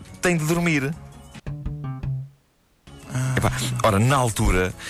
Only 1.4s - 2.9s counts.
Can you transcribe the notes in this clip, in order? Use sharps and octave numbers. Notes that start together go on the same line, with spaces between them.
D3
D3
C3
C3